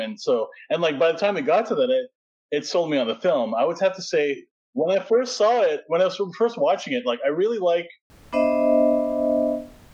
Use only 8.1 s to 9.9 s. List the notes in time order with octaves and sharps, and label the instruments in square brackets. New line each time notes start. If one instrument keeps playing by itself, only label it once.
[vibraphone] B3 D4 C5 D#5 E5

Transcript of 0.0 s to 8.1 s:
And so, and like by the time it got to that, it it sold me on the film. I would have to say when I first saw it, when I was first watching it, like I really like